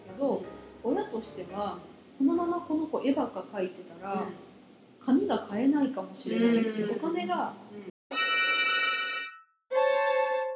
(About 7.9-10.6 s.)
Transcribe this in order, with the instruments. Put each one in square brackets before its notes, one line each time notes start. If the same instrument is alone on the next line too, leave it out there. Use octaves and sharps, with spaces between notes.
[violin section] E6 F#6 A#6 D7
C5 C#5 A5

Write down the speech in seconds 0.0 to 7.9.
けど親としてはこのままこの子絵ばっか描いてたら紙が買えないかもしれないっていうお金が